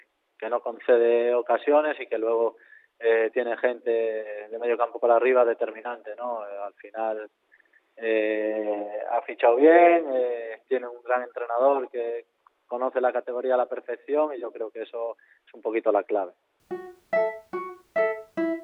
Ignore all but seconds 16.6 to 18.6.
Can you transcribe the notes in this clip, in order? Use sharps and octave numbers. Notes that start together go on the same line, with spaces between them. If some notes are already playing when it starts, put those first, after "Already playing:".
F#4
A4 E5
F#4
A4 E5
E4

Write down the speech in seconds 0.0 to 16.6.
que no concede ocasiones y que luego eh, tiene gente de medio campo para arriba determinante, ¿no? Eh, al final eh, ha fichado bien, eh, tiene un gran entrenador que conoce la categoría a la perfección y yo creo que eso es un poquito la clave.